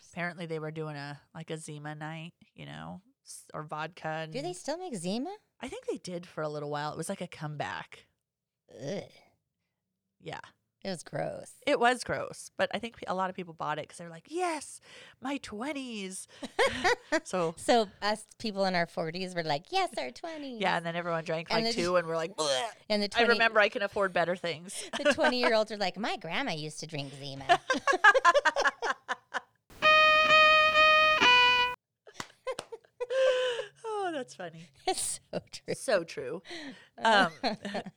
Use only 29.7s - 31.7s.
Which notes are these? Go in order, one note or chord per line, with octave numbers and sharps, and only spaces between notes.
D#5
D#5
D#5
B4